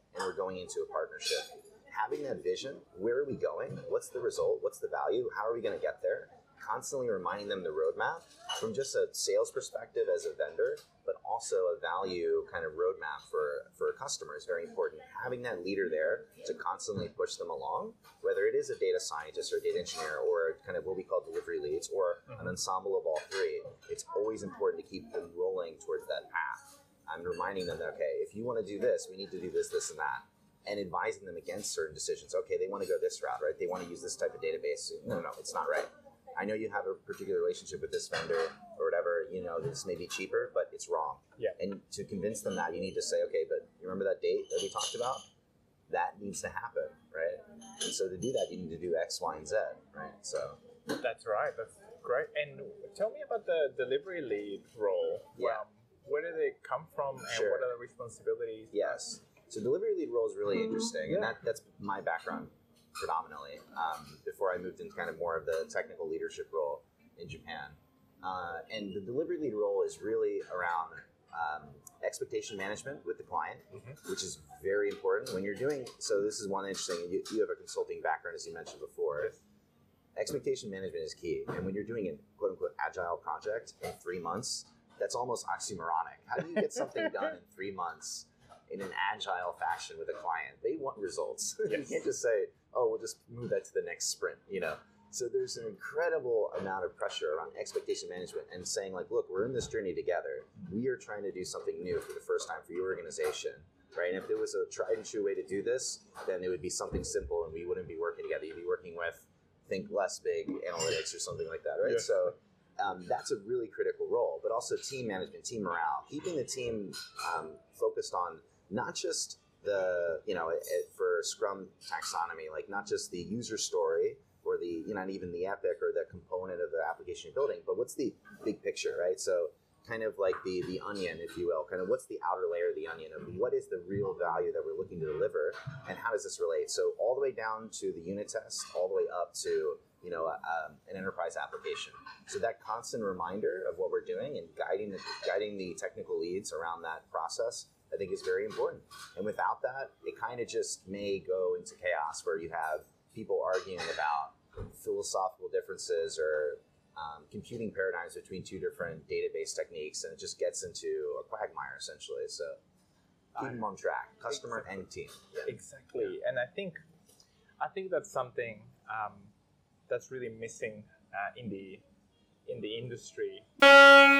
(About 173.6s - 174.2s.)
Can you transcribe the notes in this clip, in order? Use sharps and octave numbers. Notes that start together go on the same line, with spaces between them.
C#4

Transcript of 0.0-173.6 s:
and we're going into a partnership. Having that vision, where are we going? What's the result? What's the value? How are we going to get there? Constantly reminding them the roadmap from just a sales perspective as a vendor, but also a value kind of roadmap for, for a customer is very important. Having that leader there to constantly push them along, whether it is a data scientist or a data engineer or kind of what we call delivery leads or an mm-hmm. ensemble of all three, it's always important to keep them rolling towards that path. I'm reminding them that, okay, if you want to do this, we need to do this, this, and that. And advising them against certain decisions. Okay, they want to go this route, right? They want to use this type of database. No, no, it's not right. I know you have a particular relationship with this vendor or whatever, you know, this may be cheaper, but it's wrong. Yeah. And to convince them that, you need to say, okay, but you remember that date that we talked about? That needs to happen, right? And so to do that, you need to do X, Y, and Z, right? So, That's right. That's great. And tell me about the delivery lead role. Yeah. Um, where do they come from, and Sure. what are the responsibilities? Yes. So delivery lead role is really interesting, and that, that's my background predominantly. Um, before I moved into kind of more of the technical leadership role in Japan, uh, and the delivery lead role is really around um, expectation management with the client, which is very important when you're doing. So this is one interesting. You, you have a consulting background, as you mentioned before. Yes. Expectation management is key, and when you're doing a quote unquote agile project in three months, that's almost oxymoronic. How do you get something done in three months? in an agile fashion with a client. They want results. you can't just say, "Oh, we'll just move that to the next sprint." You know. So there's an incredible amount of pressure around expectation management and saying, like, "Look, we're in this journey together. We are trying to do something new for the first time for your organization." Right? And if there was a tried and true way to do this, then it would be something simple, and we wouldn't be working together. You'd be working with Think Less Big Analytics or something like that, right? Yeah. So um, that's a really critical role, but also team management, team morale, keeping the team um, focused on not just the you know it, it- for Scrum taxonomy, like not just the user story or the you know not even the epic or the component of the application you're building, but what's the big picture, right? So kind of like the the onion, if you will, kind of what's the outer layer of the onion of what is the real value that we're looking to deliver, and how does this relate? So all the way down to the unit test, all the way up to you know um, an enterprise application. So that constant reminder of what we're doing and guiding the guiding the technical leads around that process, I think is very important. And without that, it kind of just may go into chaos where you have people arguing about philosophical differences or um, computing paradigms between two different database techniques, and it just gets into a quagmire essentially. So keep them on track, customer and team. Yeah. Exactly, and I think I think that's something um, that's really missing uh, in the in the industry